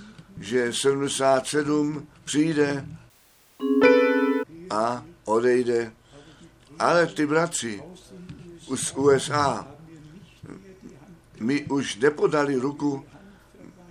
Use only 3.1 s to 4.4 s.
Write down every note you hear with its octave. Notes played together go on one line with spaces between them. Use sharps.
C4 C#4 G#4
A4 B4 D7